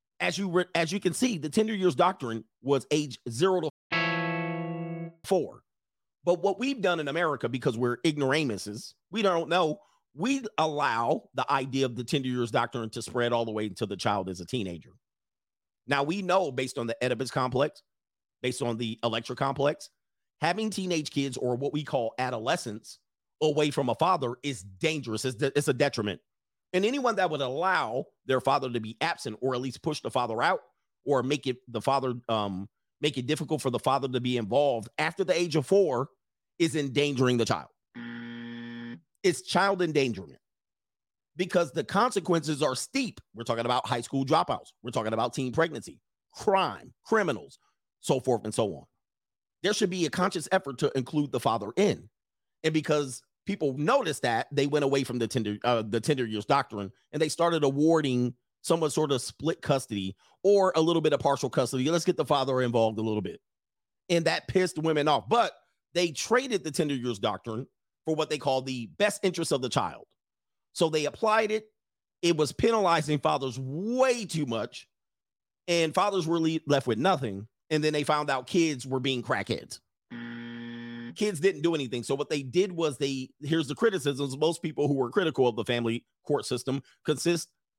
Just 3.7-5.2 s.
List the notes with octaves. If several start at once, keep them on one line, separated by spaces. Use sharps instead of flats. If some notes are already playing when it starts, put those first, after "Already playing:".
E3 F3 C#5 E5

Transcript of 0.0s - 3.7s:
as you re- as you can see, the tender years doctrine was age zero to